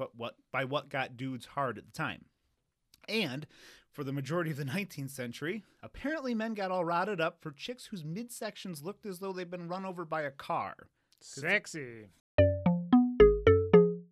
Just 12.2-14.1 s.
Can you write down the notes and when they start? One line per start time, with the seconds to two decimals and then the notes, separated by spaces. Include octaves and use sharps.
12.38 F#2 D5
12.66 F3
12.93 B3
13.20 G#1 G#4
13.47 F#2 A4
13.73 F3 G#4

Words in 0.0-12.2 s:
by what, by what got dudes hard at the time. And for the majority of the 19th century, apparently men got all rotted up for chicks whose midsections looked as though they'd been run over by a car. Sexy.